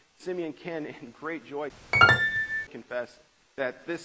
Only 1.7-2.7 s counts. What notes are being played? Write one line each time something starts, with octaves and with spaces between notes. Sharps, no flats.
C#7
F6
A6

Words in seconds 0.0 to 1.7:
Simeon can, in great joy,